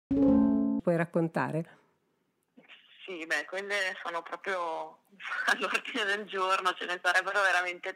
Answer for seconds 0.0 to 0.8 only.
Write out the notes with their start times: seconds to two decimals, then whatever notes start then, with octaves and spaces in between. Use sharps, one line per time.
0.11 C#4
0.17 A4
0.22 C5
0.28 A3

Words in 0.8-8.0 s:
puoi raccontare? Sì, beh, quelle sono proprio all'ordine del giorno, ce ne sarebbero veramente